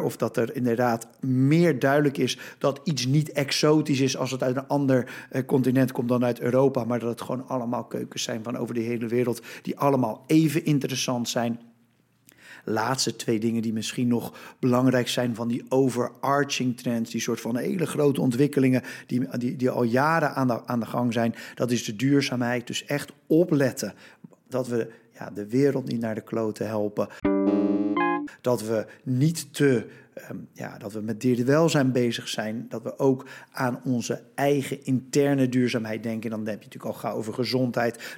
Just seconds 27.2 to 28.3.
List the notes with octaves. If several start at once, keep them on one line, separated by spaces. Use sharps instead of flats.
G3 D4
G#2
F3 G#5 C6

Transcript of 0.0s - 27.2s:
Of dat er inderdaad meer duidelijk is dat iets niet exotisch is als het uit een ander uh, continent komt dan uit Europa. Maar dat het gewoon allemaal keukens zijn van over de hele wereld. Die allemaal even interessant zijn laatste twee dingen die misschien nog belangrijk zijn van die overarching trends, die soort van hele grote ontwikkelingen die, die, die al jaren aan de, aan de gang zijn. Dat is de duurzaamheid. Dus echt opletten dat we ja, de wereld niet naar de kloten helpen.